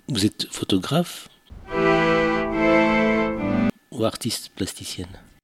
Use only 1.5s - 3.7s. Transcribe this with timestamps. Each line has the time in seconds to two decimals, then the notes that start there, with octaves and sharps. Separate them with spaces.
1.70 E3 A3 E4 G4 B4
2.53 E3 A3 E4 A4 C5
3.35 A2 G3 B3 D4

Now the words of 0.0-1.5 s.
Vous êtes photographe